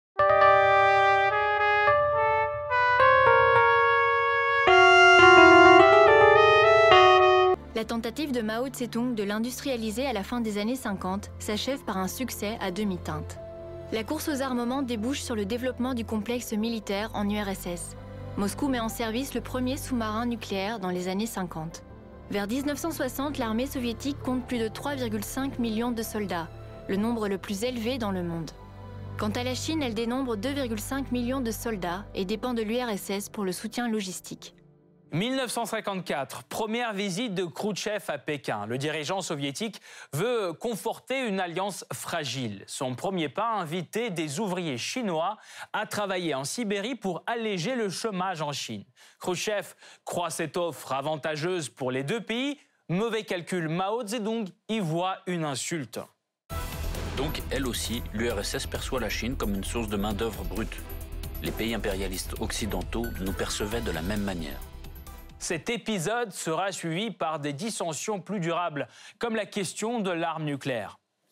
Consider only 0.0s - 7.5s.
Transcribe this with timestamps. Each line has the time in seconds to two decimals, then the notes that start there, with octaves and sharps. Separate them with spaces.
0.18 G4 D5
0.30 D#5
0.41 D5
1.31 G#4
1.59 G#4
1.87 D5
2.15 A4
2.71 B4
3.00 C5 C#5
3.27 A#4
3.56 A#4
4.67 F#4 F5
5.19 F4
5.23 F#4
5.37 E4
5.52 F4
5.65 F#4
5.79 G4 E5
5.93 G#4
6.07 A4 D5
6.21 G#4
6.36 D#5
6.64 E5
6.91 F#4 D#5
7.19 D#5